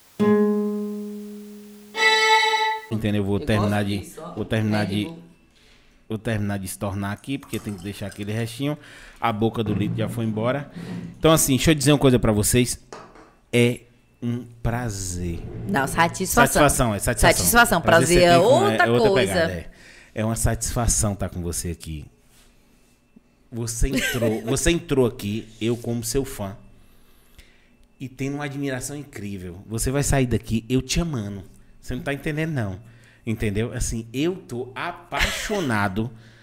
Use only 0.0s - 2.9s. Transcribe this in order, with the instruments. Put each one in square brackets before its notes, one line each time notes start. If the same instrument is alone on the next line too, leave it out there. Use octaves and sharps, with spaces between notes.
[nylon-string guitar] G#3
[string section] A4 B6